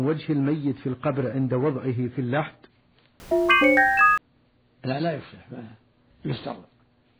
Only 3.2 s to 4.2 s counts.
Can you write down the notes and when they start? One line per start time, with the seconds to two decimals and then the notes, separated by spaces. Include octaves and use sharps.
3.31 F4 E5
3.49 C#6 D6 G6 C7 D#7 F#7
3.61 D4 C5 C#5 C#7
3.77 G5 G6 G#6 A#6
3.97 D#6 G#6 E7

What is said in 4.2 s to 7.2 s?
لا لا يكشف. يستر